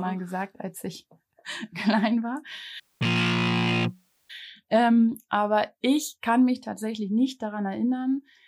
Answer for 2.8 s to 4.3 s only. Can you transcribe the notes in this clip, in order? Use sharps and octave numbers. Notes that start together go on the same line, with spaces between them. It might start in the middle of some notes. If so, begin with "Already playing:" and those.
A#2 F3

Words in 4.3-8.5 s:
Ähm, aber ich kann mich tatsächlich nicht daran erinnern,